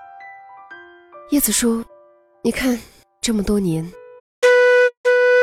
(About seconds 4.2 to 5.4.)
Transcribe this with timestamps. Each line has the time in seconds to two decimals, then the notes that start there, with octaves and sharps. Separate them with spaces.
4.43 B4
5.05 B4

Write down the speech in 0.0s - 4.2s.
叶子说：“你看，这么多年，